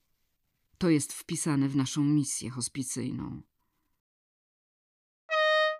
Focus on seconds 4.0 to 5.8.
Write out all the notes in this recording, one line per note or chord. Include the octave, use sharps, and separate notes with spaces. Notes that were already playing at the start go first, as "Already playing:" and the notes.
D#5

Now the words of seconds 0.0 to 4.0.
To jest wpisane w naszą misję hospicyjną.